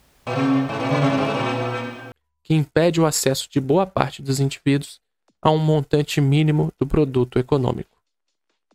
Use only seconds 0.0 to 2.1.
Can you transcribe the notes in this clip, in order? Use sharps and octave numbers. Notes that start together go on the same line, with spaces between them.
A#2
C3
G#2
A#2
C#3
C3
G#2
G2
G#2
A#2